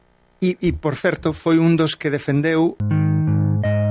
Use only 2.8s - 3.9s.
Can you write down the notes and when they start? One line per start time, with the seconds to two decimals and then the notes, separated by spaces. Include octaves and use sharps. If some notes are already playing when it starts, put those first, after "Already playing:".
Already playing: G#2
2.91 D#3
3.27 G#2
3.64 G#2 D#5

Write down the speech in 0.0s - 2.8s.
E, e, por certo, foi un dos que defendeu